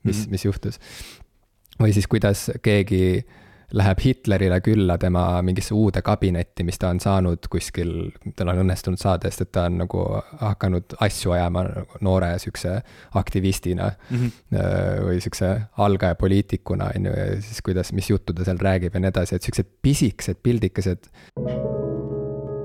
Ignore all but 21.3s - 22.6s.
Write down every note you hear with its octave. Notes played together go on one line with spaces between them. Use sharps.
C#2 B2 F#3 A3 B4
D#5
C#5
A4
G#4
E4
D#4
E4
G#4
G#4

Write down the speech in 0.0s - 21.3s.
mis, mhm. mis juhtus. või siis, kuidas keegi läheb Hitlerile külla tema mingisse uude kabinetti, mis ta on saanud kuskil, tal on õnnestunud saada, sest et ta on nagu hakanud asju ajama noore sihukese aktivistina mm. -hmm. või sihukese algaja poliitikuna, on ju, ja siis kuidas, mis juttu ta seal räägib ja nii edasi, et sihukesed pisikesed pildikesed